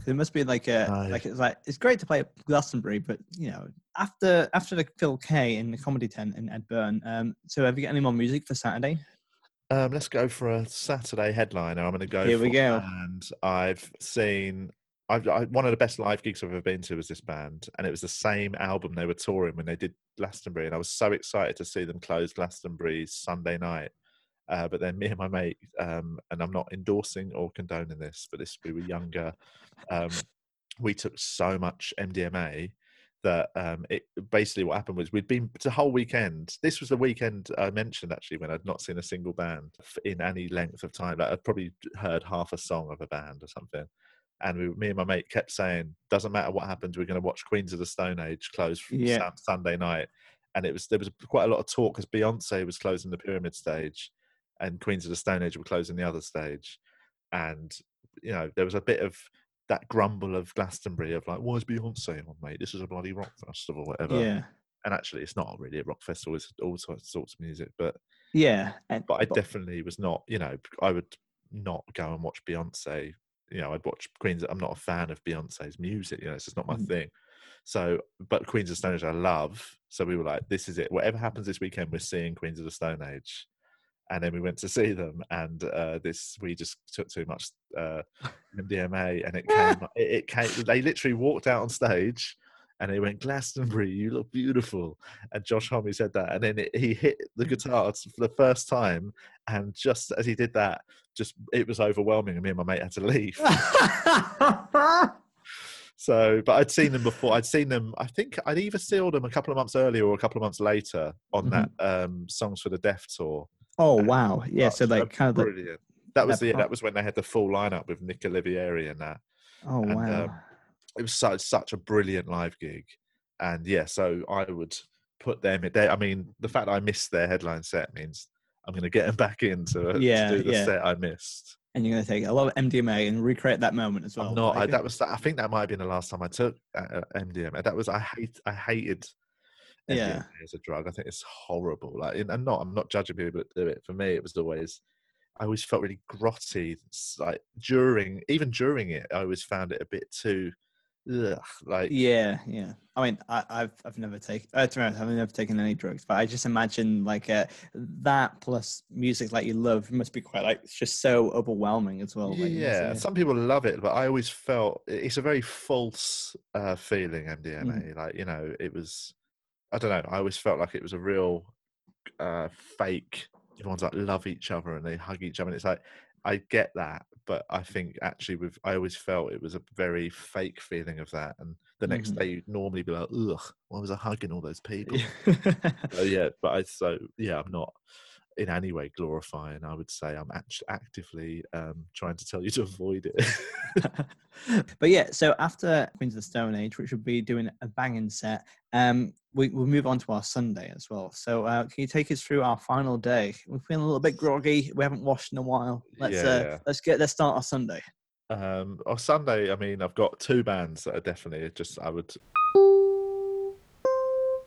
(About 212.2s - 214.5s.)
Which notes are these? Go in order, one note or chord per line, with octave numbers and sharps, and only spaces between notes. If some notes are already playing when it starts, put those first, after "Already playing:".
D#6
G4
C5